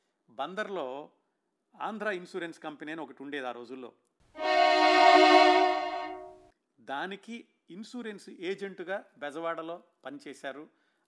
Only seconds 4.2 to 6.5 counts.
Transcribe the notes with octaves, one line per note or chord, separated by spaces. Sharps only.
D#4 F#4 F5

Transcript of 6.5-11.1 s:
దానికి ఇన్సూరెన్స్ ఏజెంటుగా బెజవాడలో పనిచేశారు.